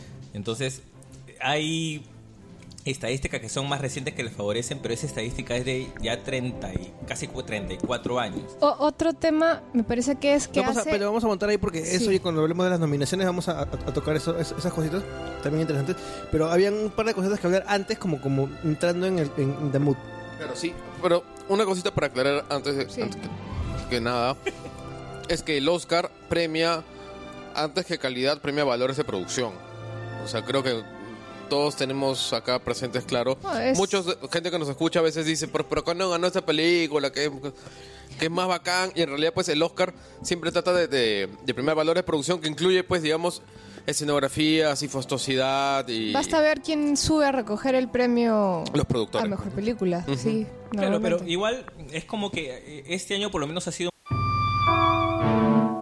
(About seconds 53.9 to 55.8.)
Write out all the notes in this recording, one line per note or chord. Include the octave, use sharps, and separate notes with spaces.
A#1 G2 C3 D6
E4 F#4
A#2 D3 A3